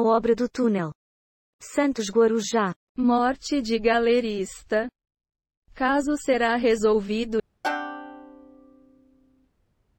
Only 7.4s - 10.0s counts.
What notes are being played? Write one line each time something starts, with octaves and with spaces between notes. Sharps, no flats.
C4 D4 G4 F#5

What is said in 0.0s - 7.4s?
obra do túnel. Santos Guarujá. Morte de galerista. Caso será resolvido